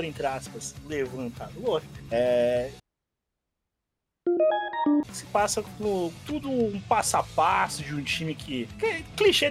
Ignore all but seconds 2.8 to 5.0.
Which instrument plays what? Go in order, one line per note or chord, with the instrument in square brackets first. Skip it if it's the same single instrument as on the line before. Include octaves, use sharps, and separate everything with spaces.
[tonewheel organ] F4
D#5
G#5
A#5
D4